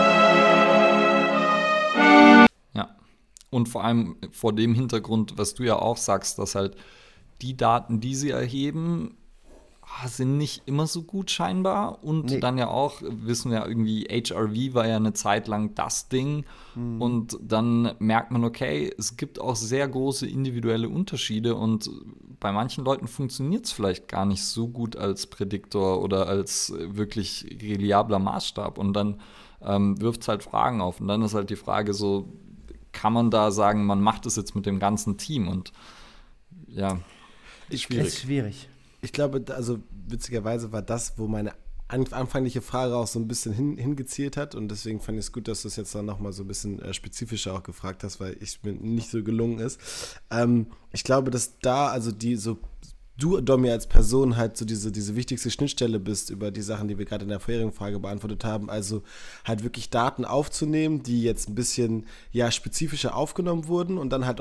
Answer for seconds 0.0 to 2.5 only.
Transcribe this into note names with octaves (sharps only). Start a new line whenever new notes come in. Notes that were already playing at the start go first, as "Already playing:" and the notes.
Already playing: F3 G#3 C#4 E5
E5
D#5
G3 A#3 D4 F#5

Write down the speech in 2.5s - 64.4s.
Ja. Und vor allem vor dem Hintergrund, was du ja auch sagst, dass halt die Daten, die sie erheben, sind nicht immer so gut scheinbar. Und nee. dann ja auch, wissen wir ja irgendwie, HRV war ja eine Zeit lang das Ding. Mhm. Und dann merkt man, okay, es gibt auch sehr große individuelle Unterschiede und bei manchen Leuten funktioniert es vielleicht gar nicht so gut als Prädiktor oder als wirklich reliabler Maßstab. Und dann ähm, wirft es halt Fragen auf. Und dann ist halt die Frage so, kann man da sagen, man macht es jetzt mit dem ganzen Team? Und ja, schwierig. Ist schwierig ich glaube, also witzigerweise war das, wo meine anfängliche Frage auch so ein bisschen hin, hingezielt hat und deswegen fand ich es gut, dass du es jetzt dann nochmal so ein bisschen äh, spezifischer auch gefragt hast, weil ich mir nicht so gelungen ist. Ähm, ich glaube, dass da also die so du, Domi, als Person halt so diese, diese wichtigste Schnittstelle bist über die Sachen, die wir gerade in der vorherigen Frage beantwortet haben. Also halt wirklich Daten aufzunehmen, die jetzt ein bisschen ja spezifischer aufgenommen wurden und dann halt